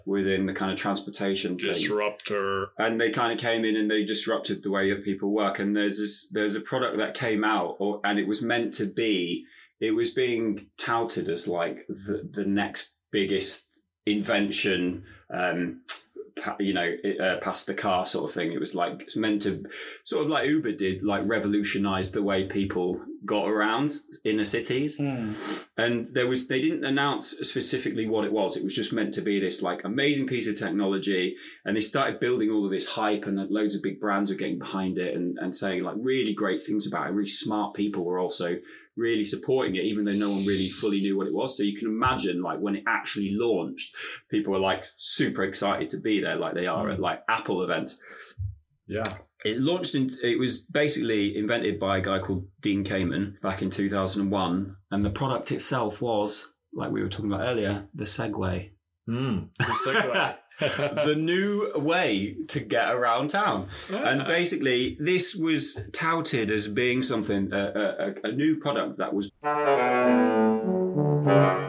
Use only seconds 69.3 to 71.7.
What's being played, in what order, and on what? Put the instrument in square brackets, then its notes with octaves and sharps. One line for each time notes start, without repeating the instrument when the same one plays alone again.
[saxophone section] D3
D3
C#3
B2
B2
[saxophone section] A2 [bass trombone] B3
[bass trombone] A3
F#3
D3
[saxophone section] G2 [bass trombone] C#3
[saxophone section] F#2